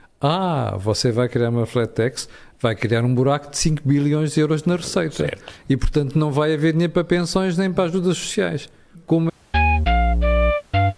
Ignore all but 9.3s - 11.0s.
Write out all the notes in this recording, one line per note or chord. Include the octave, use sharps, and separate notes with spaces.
D#2 G#5
A#1 F5
D5
G2 F5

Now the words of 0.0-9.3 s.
ah, você vai criar uma flat tax, vai criar um buraco de 5 bilhões de euros na receita. Certo. E, portanto, não vai haver dinheiro para pensões nem para ajudas sociais. Como